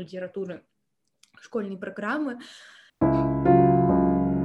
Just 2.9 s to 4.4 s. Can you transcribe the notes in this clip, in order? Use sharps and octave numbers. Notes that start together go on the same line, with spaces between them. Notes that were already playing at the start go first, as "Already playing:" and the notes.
C#2 E4
C#3 F#3 F4
C#2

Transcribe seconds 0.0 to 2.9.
литературы школьной программы.